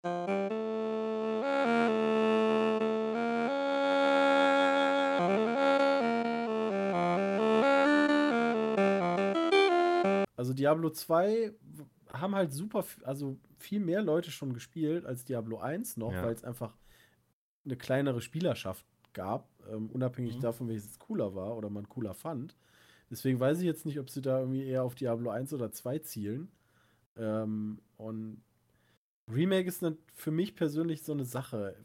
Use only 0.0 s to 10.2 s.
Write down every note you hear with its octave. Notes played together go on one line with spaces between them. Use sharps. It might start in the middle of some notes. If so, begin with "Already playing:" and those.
F3
G3
A3
C#4
A#3
A3
A3
A#3
C#4
F3
G3
A3
A#3
C#4
C#4
A#3
A#3
A3
G3
F3
G3
A3
C#4
D4
D4
A#3
A3
G3
F3
G3
E4
G4
F4
G3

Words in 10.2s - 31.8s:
Also Diablo 2 haben halt super, also viel mehr Leute schon gespielt als Diablo 1 noch, ja. weil es einfach eine kleinere Spielerschaft gab, ähm, unabhängig mhm. davon, welches cooler war oder man cooler fand. Deswegen weiß ich jetzt nicht, ob sie da irgendwie eher auf Diablo 1 oder 2 zielen. Ähm, und Remake ist für mich persönlich so eine Sache.